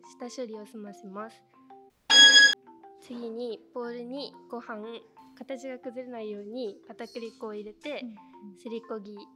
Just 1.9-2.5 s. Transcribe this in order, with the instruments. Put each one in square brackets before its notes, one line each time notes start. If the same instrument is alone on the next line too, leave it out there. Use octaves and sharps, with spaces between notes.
[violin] G#6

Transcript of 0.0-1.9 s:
下処理を済ませます。